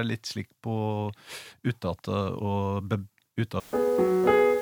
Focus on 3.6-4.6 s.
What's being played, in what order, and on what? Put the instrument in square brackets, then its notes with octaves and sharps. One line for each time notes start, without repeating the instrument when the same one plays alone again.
[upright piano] B3 G#4
F#3
B3 G#4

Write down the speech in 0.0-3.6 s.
litt slik på uten at det- å be, uten